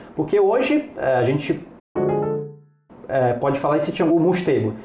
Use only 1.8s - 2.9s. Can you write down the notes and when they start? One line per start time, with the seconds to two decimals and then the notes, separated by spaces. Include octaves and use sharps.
1.95 D3 F3 G#3 F#4
2.09 G#4
2.22 A4